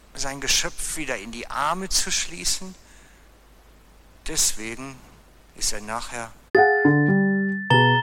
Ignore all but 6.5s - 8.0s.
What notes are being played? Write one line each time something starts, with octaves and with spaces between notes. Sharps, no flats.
G#4 F5 F#5 A6
D3
G3
B2 G#4 A#5 A6 G7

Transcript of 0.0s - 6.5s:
sein Geschöpf wieder in die Arme zu schließen, deswegen ist er nachher